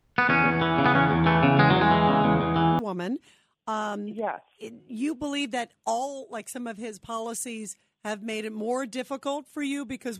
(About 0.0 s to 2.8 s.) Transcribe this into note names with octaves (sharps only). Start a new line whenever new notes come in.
B3
E2 C#4
E2
E3
C#3
B3
E2 C#4
E2
E3 A3
C#3
E2 G#3
F#3
E2
G#3
E3
C#3
E2
E2
E3